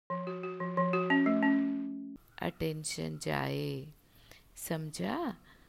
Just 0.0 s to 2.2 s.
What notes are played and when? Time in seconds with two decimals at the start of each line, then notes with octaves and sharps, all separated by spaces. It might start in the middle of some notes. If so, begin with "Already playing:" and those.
0.10 F3
0.27 F#4
0.43 F#4
0.60 F3
0.77 F3
0.93 F#4
1.10 C#4
1.26 A3
1.43 C#4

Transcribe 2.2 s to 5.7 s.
अटेंशन जाए। समझा?